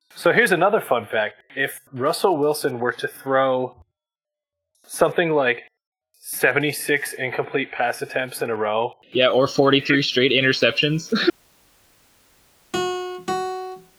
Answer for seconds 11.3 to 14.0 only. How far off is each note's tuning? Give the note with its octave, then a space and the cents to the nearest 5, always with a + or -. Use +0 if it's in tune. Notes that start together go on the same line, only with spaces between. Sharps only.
F#4 -30
F#4 +10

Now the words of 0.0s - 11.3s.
So here's another fun fact: if Russell Wilson were to throw something like 76 incomplete pass attempts in a row, Yeah, or 43 straight interceptions.